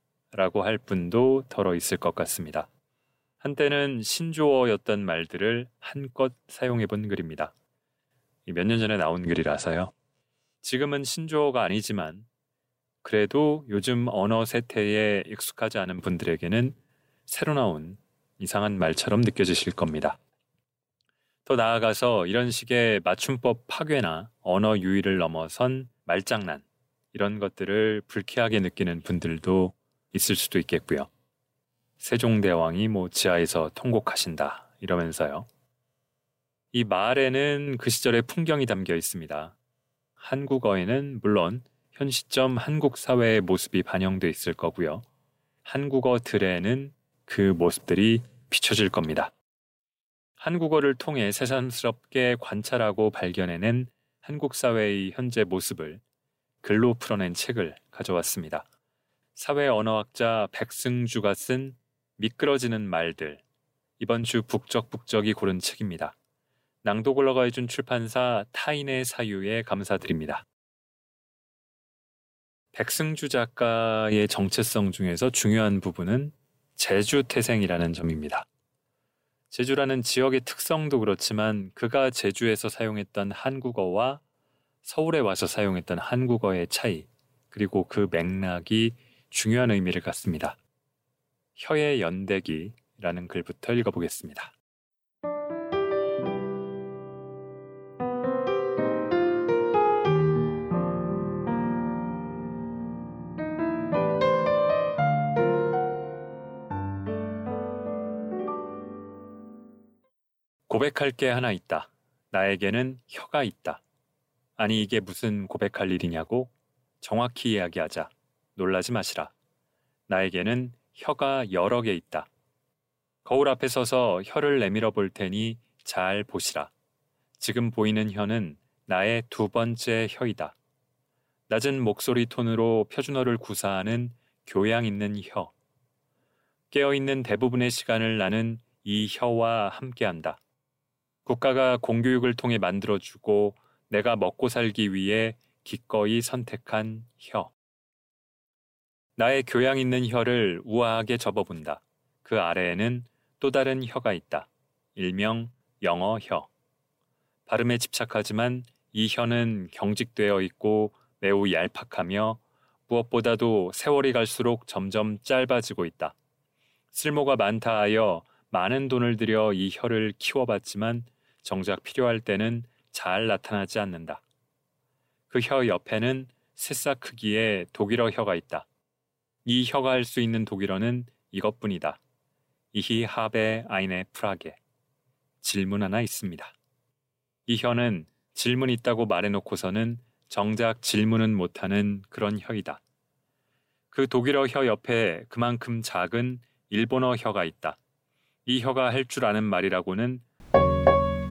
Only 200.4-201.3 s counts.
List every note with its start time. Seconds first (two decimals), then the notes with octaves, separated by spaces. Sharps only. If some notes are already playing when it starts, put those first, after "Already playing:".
200.54 D#2 C#3 F#3 A#3 C#5
200.87 C#5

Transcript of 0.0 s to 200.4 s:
라고 할 분도 덜어 있을 것 같습니다. 한때는 신조어였던 말들을 한껏 사용해 본 글입니다. 몇 년 전에 나온 글이라서요. 지금은 신조어가 아니지만 그래도 요즘 언어 세태에 익숙하지 않은 분들에게는 새로 나온 이상한 말처럼 느껴지실 겁니다. 더 나아가서 이런 식의 맞춤법 파괴나 언어 유의를 넘어선 말장난, 이런 것들을 불쾌하게 느끼는 분들도 있을 수도 있겠고요. 세종대왕이 뭐 지하에서 통곡하신다 이러면서요. 이 말에는 그 시절의 풍경이 담겨 있습니다. 한국어에는 물론 현 시점 한국 사회의 모습이 반영돼 있을 거고요. 한국어 들에는 그 모습들이 비춰질 겁니다. 한국어를 통해 새삼스럽게 관찰하고 발견해낸 한국 사회의 현재 모습을 글로 풀어낸 책을 가져왔습니다. 사회 언어학자 백승주가 쓴 미끄러지는 말들. 이번 주 북적북적이 고른 책입니다. 낭독을 허가해준 출판사 타인의 사유에 감사드립니다. 백승주 작가의 정체성 중에서 중요한 부분은 제주 태생이라는 점입니다. 제주라는 지역의 특성도 그렇지만 그가 제주에서 사용했던 한국어와 서울에 와서 사용했던 한국어의 차이, 그리고 그 맥락이 중요한 의미를 갖습니다. 혀의 연대기라는 글부터 읽어보겠습니다. 고백할 게 하나 있다. 나에게는 혀가 있다. 아니, 이게 무슨 고백할 일이냐고? 정확히 이야기하자. 놀라지 마시라. 나에게는 혀가 여러 개 있다. 거울 앞에 서서 혀를 내밀어 볼 테니 잘 보시라. 지금 보이는 혀는 나의 두 번째 혀이다. 낮은 목소리 톤으로 표준어를 구사하는 교양 있는 혀. 깨어있는 대부분의 시간을 나는 이 혀와 함께한다. 국가가 공교육을 통해 만들어주고 내가 먹고 살기 위해 기꺼이 선택한 혀. 나의 교양 있는 혀를 우아하게 접어본다. 그 아래에는 또 다른 혀가 있다. 일명 영어 혀. 발음에 집착하지만 이 혀는 경직되어 있고 매우 얄팍하며 무엇보다도 세월이 갈수록 점점 짧아지고 있다. 쓸모가 많다 하여 많은 돈을 들여 이 혀를 키워봤지만 정작 필요할 때는 잘 나타나지 않는다. 그 혀 옆에는 새싹 크기의 독일어 혀가 있다. 이 혀가 할 수 있는 독일어는 이것뿐이다. 이히 하베 아이네 프라게. 질문 하나 있습니다. 이 혀는 질문 있다고 말해놓고서는 정작 질문은 못하는 그런 혀이다. 그 독일어 혀 옆에 그만큼 작은 일본어 혀가 있다. 이 혀가 할 줄 아는 말이라고는